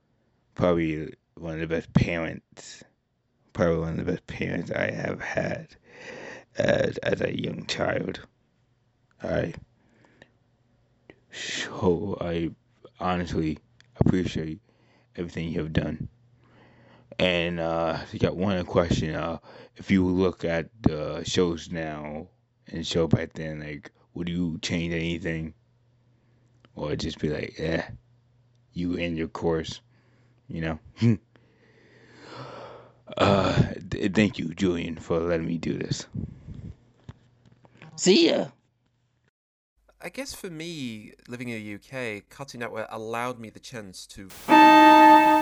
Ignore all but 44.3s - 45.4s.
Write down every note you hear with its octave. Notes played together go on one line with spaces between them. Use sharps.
D#4 A5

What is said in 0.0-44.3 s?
probably one of the best parents, probably one of the best parents I have had as as a young child. I so I honestly appreciate everything you have done. And uh, I got one question. Uh, if you look at the shows now and show back then, like, would you change anything, or just be like, eh, you end your course, you know? uh, th- thank you, Julian, for letting me do this. See ya. I guess for me, living in the UK, Cartoon Network allowed me the chance to